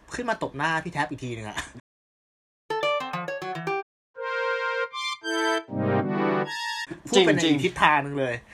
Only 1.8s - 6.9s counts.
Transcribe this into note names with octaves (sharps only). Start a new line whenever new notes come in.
A4
D5
C4
F3
C#5
F#3
E3
G4
A#4 C5
C6 D6
E4 A4 G6
G#2 C3 G3 A#3 C4 D#4
D3 E3 G3 B3 D4 F#4
A5 A#5 G#6